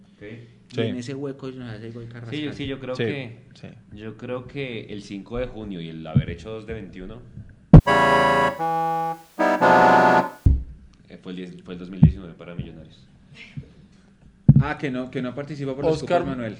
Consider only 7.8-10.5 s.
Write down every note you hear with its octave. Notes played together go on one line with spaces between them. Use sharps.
E2 C#3 G3 C#5 B5
E3
G3 B3 D#4 E4
C3 F3 F#3 G#3 B3 D4